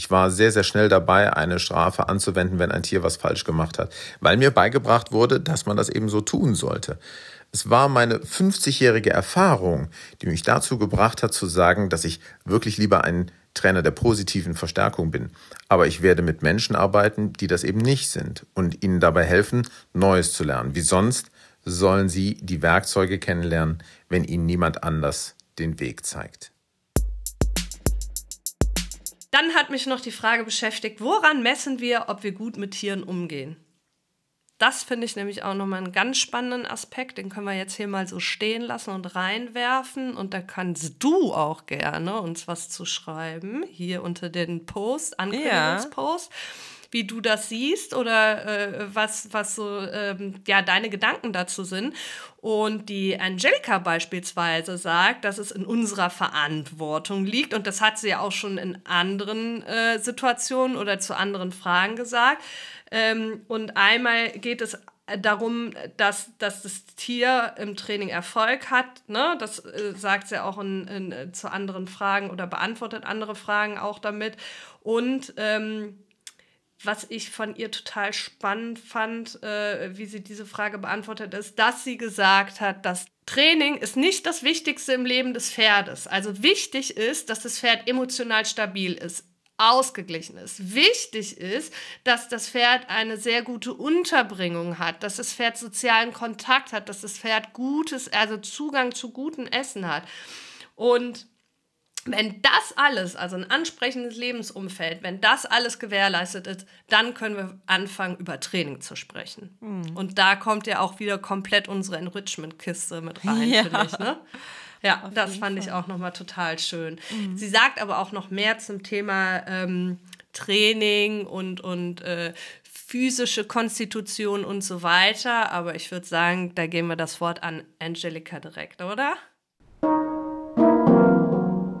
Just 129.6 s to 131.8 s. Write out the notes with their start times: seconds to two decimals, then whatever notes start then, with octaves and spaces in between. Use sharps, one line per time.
129.83 D#4 C#5
130.57 A#3 D#4 E4
130.87 E3 F#3 A#3 C4
131.32 F#3